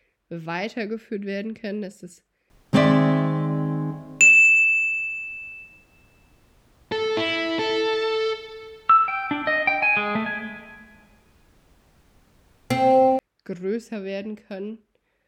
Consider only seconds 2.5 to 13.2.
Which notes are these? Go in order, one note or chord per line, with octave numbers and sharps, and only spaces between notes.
D#3 G#3 C4 C#4 D5 E5
E7
A4
E4
A4
E6
G5
D4
D#5
G5
G#5
G#3
A3
G#5
C4